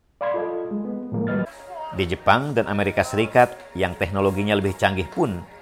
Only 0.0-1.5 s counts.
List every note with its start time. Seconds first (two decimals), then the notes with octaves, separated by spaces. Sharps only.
0.21 D5 F5 B5 C6 G#6
0.34 F4 A4 D#5
0.71 G#3
0.85 B3
1.12 A2 D#3 F3 G#3 A#3
1.27 F#3 G3 B4 D#5 F6 A6